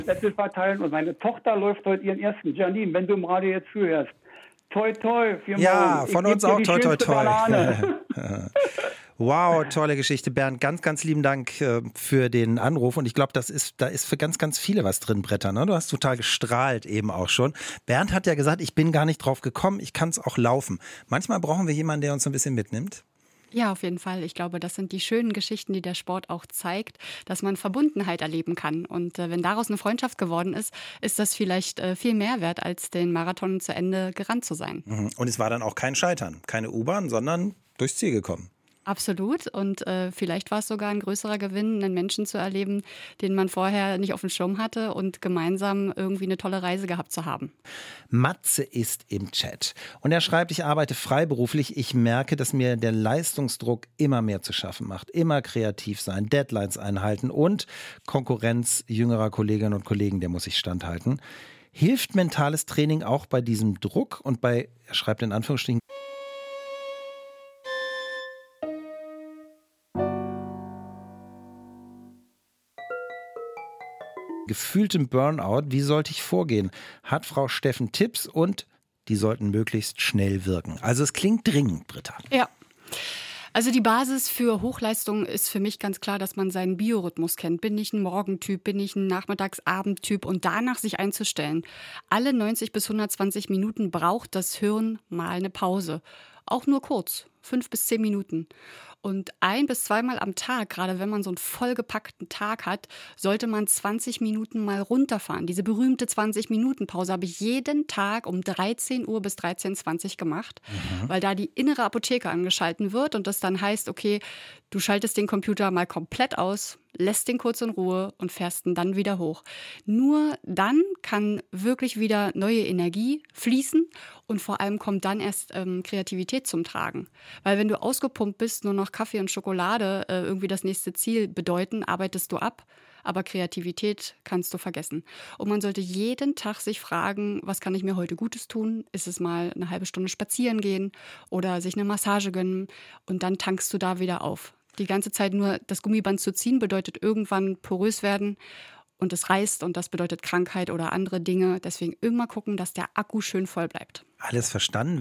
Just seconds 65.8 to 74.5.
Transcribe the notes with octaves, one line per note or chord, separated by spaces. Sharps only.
C#5
C5 A6
D#4
G1 F#4 D5
F5
B4
F5
A#4
G#5
F#5
D#5
F#4
E4